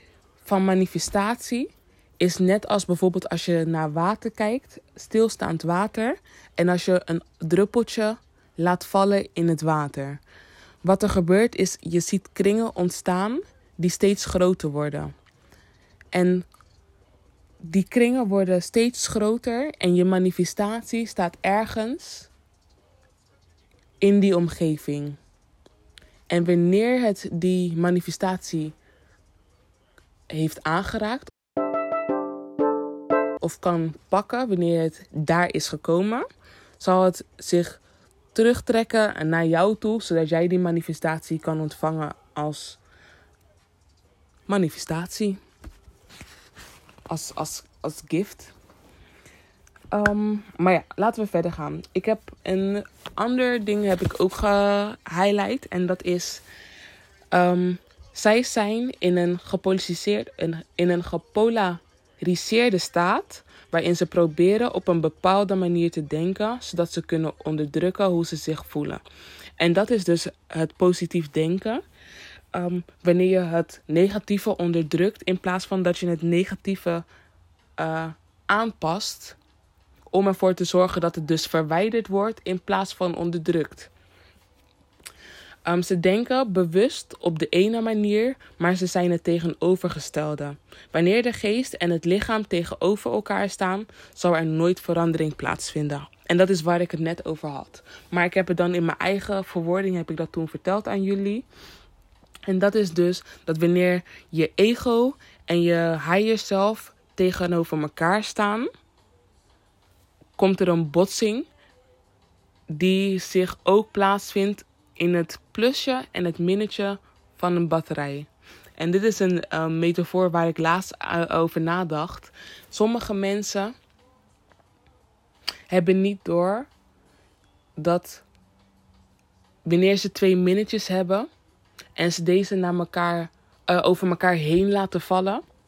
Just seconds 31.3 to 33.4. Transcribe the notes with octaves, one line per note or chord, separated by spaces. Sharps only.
D4 G4 C5 E5
E5
E5
D4 G4 C5
D4 A4 C5
D4 A4 C5 E5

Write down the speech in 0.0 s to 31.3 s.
van manifestatie is net als bijvoorbeeld als je naar water kijkt, stilstaand water. En als je een druppeltje laat vallen in het water. Wat er gebeurt is, je ziet kringen ontstaan die steeds groter worden. En die kringen worden steeds groter en je manifestatie staat ergens in die omgeving. En wanneer het die manifestatie heeft aangeraakt